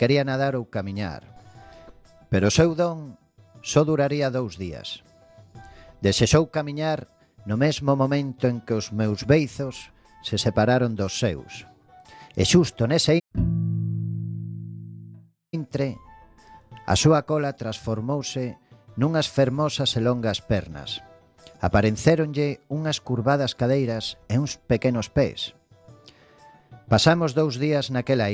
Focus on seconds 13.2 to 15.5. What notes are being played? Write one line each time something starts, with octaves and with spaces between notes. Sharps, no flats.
A2 E3